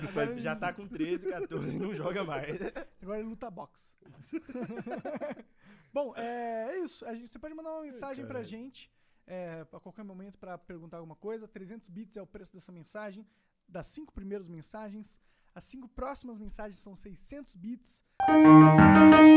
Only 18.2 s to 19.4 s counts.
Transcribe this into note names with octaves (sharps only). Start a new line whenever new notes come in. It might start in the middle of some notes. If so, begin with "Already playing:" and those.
Already playing: G5
D#4
D#3
D#4
G2
D#4
D#4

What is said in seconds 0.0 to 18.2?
Agora Faz- ele- Já tá com 13, 14 e não joga mais. Agora ele luta boxe. Bom, é, é isso. A gente- você pode mandar uma mensagem pra gente é, a qualquer momento pra perguntar alguma coisa. 300 bits é o preço dessa mensagem, das cinco primeiras mensagens. As cinco próximas mensagens são 600 bits